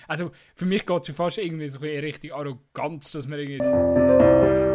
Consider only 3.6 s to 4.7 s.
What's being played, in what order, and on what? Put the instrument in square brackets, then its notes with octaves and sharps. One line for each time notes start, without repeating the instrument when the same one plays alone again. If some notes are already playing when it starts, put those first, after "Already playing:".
Already playing: [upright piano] C3 [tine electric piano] D5
[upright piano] F2
[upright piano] C3 [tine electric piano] D5
[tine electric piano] C5
[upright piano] C2 [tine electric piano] D5
[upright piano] G3 [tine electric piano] D5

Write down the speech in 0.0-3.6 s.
Also für mich geht es schon fast irgendwie so in Richtung Arroganz, dass man irgendwie